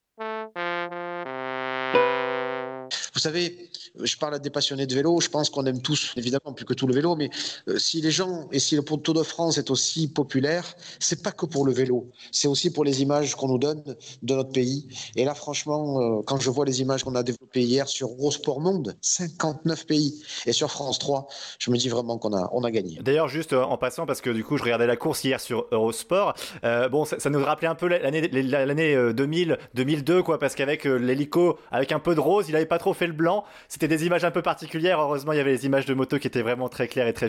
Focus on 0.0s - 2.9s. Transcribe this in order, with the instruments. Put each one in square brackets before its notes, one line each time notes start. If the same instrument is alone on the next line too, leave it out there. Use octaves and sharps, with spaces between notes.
[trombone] A3
F3
F3
C3
[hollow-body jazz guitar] B4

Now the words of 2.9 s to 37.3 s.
Vous savez, je parle à des passionnés de vélo, je pense qu'on aime tous, évidemment, plus que tout le vélo, mais euh, si les gens, et si le Tour de France est aussi populaire, c'est pas que pour le vélo, c'est aussi pour les images qu'on nous donne de notre pays. Et là, franchement, euh, quand je vois les images qu'on a développées hier sur Eurosport Monde, 59 pays, et sur France 3, je me dis vraiment qu'on a, on a gagné. D'ailleurs, juste en passant, parce que du coup, je regardais la course hier sur Eurosport. euh, bon, ça, nous rappelait un peu l'année l'année euh, 2000, 2002, quoi, parce qu'avec l'hélico, avec un peu de rose, il avait pas trop fait le blanc. C'était des images un peu particulières. Heureusement, il y avait les images de moto qui étaient vraiment très claires et très